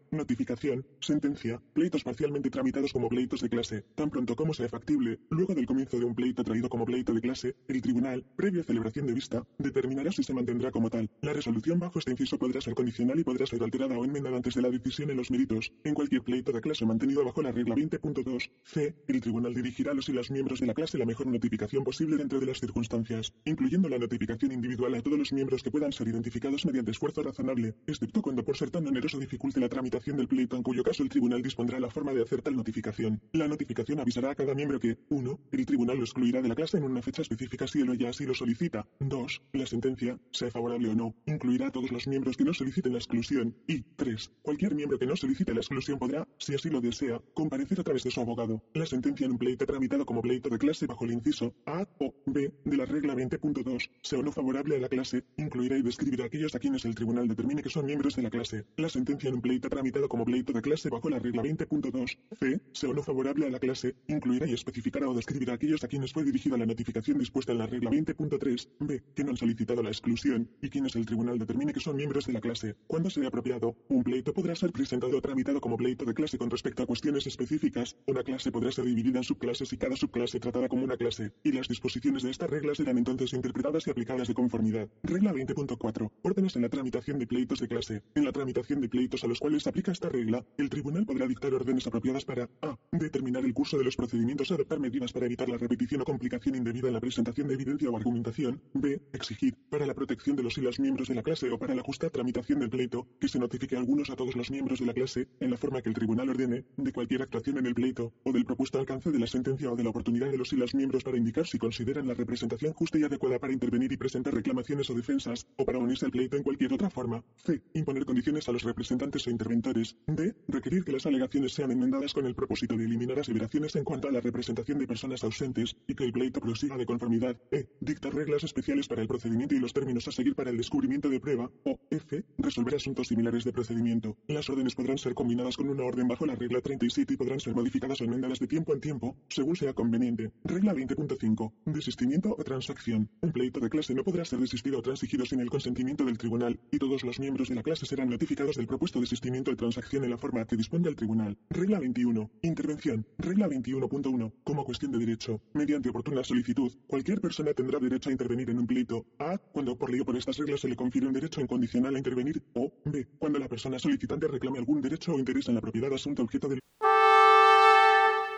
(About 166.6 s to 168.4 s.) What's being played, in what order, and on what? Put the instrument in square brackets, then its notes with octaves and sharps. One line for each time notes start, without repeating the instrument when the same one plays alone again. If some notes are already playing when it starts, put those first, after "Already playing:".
[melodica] G4 [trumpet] A4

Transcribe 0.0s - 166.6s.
Notificación. Sentencia. Pleitos parcialmente tramitados como pleitos de clase. Tan pronto como sea factible, luego del comienzo de un pleito traído como pleito de clase, el tribunal, previa celebración de vista, determinará si se mantendrá como tal. La resolución bajo este inciso podrá ser condicional y podrá ser alterada o enmendada antes de la decisión en los méritos. En cualquier pleito de clase mantenido bajo la regla 20.2 c, el tribunal dirigirá a los y las miembros de la clase la mejor notificación posible dentro de las circunstancias, incluyendo la notificación individual a todos los miembros que puedan ser identificados mediante esfuerzo razonable, excepto cuando por ser tan oneroso dificulte la tramitación del pleito en cuyo caso el tribunal dispondrá la forma de hacer tal notificación. La notificación avisará a cada miembro que 1. El tribunal lo excluirá de la clase en una fecha específica si él o ella así lo solicita. 2. La sentencia, sea favorable o no, incluirá a todos los miembros que no soliciten la exclusión. Y 3. Cualquier miembro que no solicite la exclusión podrá, si así lo desea, comparecer a través de su abogado. La sentencia en un pleito tramitado como pleito de clase bajo el inciso A o B de la regla 20.2, sea o no favorable a la clase, incluirá y describirá a aquellos a quienes el tribunal determine que son miembros de la clase. La sentencia en un pleito tramitado como pleito de clase bajo la regla 20.2 C, sea o no favorable a la clase, incluirá y especificará o describirá a aquellos a quienes fue dirigida la notificación dispuesta en la regla 20.3 B, que no han solicitado la exclusión y quienes el tribunal determine que son miembros de la clase. Cuando sea apropiado, un pleito podrá ser presentado o tramitado como pleito de clase con respecto a cuestiones específicas. Una clase podrá ser dividida en subclases y cada subclase tratada como una clase, y las disposiciones de estas reglas serán entonces interpretadas y aplicadas de conformidad. Regla 20.4. Órdenes en la tramitación de pleitos de clase. En la tramitación de pleitos a los cuales se aplica esta regla, el tribunal podrá dictar órdenes apropiadas para a. determinar el curso de los procedimientos, adoptar medidas para evitar la repetición o complicación indebida en la presentación de evidencia o argumentación, b. exigir, para la protección de los y las miembros de la clase o para la justa tramitación del pleito, que se notifique a algunos a todos los miembros de la clase, en la forma que el tribunal ordene, de cualquier actuación en el pleito, o del propuesto alcance de la sentencia o de la oportunidad de los y las miembros para indicar si consideran la representación justa y adecuada para intervenir y presentar reclamaciones o defensas, o para unirse al pleito en cualquier otra forma. C. Imponer condiciones a los representantes o interventores. D. Requerir que las alegaciones sean enmendadas con el propósito de eliminar aseveraciones en cuanto a la representación de personas ausentes y que el pleito prosiga de conformidad. E. Dictar reglas especiales para el procedimiento y los términos a seguir para el descubrimiento de prueba. O F. Resolver asuntos similares de procedimiento. Las órdenes podrán ser combinadas con una orden bajo la regla 37 y podrán ser modificadas o enmendadas de tiempo en tiempo, según sea conveniente. Regla 20.5. Desistimiento o transacción. Un pleito de clase no podrá ser desistido o transigido sin el consentimiento del tribunal, y todos los miembros de la clase serán notificados del propuesto desistimiento de transacción en la forma que disponga el tribunal. Regla 21. Intervención. Regla 21.1. Como cuestión de derecho. Mediante oportuna solicitud, cualquier persona tendrá derecho a intervenir en un pleito. A. Cuando por ley o por estas reglas se le confiere un derecho incondicional a intervenir. O. B. Cuando la persona solicitante reclame algún derecho o interés en la propiedad asunto objeto del